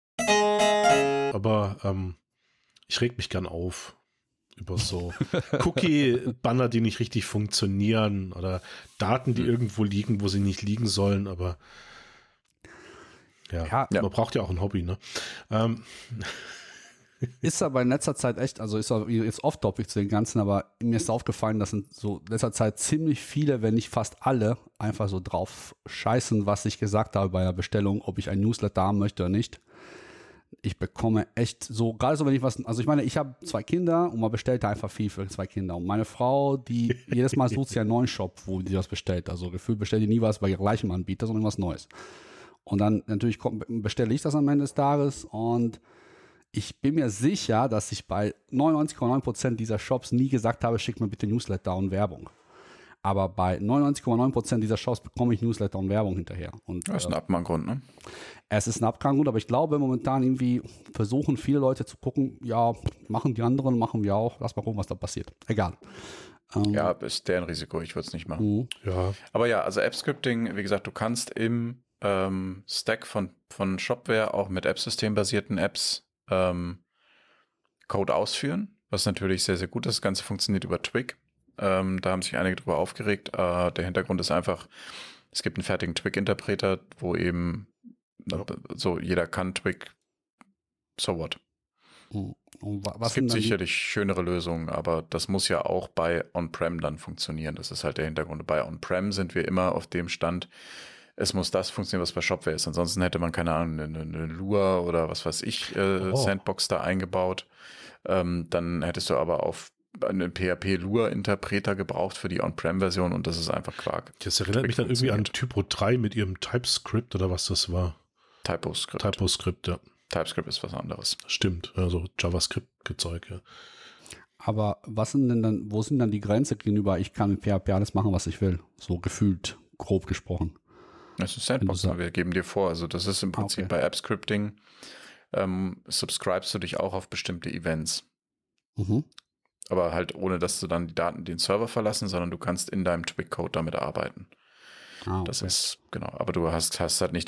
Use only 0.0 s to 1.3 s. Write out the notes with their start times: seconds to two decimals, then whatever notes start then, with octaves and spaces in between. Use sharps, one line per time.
0.19 E5
0.28 G#3 D#5
0.59 G#3 E5
0.84 F5
0.90 C#3 E5